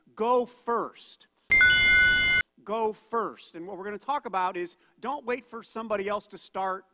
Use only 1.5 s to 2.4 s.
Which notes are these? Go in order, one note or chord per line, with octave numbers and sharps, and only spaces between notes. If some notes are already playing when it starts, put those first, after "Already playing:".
C7
F#6
F#7